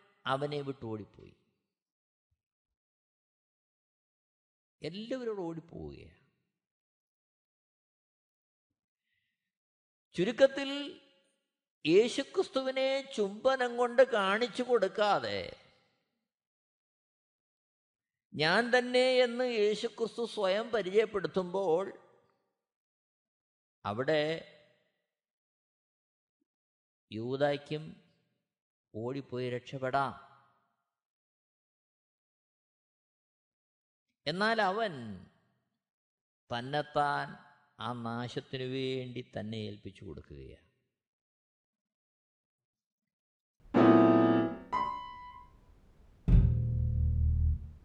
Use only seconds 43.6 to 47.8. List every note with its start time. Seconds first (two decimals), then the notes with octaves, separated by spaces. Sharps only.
43.74 A#2 F#3 A3 B3 C4 E4
44.73 B5 C6
46.28 D#1 D2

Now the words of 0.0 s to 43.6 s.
അവനെ വിട്ട് ഓടിപ്പോയി. എല്ലാവരോടും ഓടിപ്പോവുകയാണ്. ചുരുക്കത്തിൽ യേശുക്രിസ്തുവിനെ ചുംബനം കൊണ്ട് കാണിച്ചു കൊടുക്കാതെ ഞാൻ തന്നെ എന്ന് യേശുക്രിസ്തു സ്വയം പരിചയപ്പെടുത്തുമ്പോൾ അവിടെ യൂതായ്ക്കും ഓടിപ്പോയി രക്ഷപ്പെടാം. എന്നാൽ അവൻ തന്നെത്താൻ ആ നാശത്തിനു വേണ്ടി തന്നെ ഏൽപ്പിച്ചു കൊടുക്കുകയാണ്.